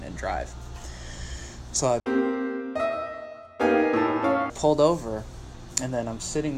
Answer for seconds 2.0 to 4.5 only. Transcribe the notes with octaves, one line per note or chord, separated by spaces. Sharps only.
A#3 C4 G4
D#5 E5
A#3 B3 D#4 G4 F5 G#5
A2 A5
C#4 F5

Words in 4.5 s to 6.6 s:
pulled over, and then I'm sitting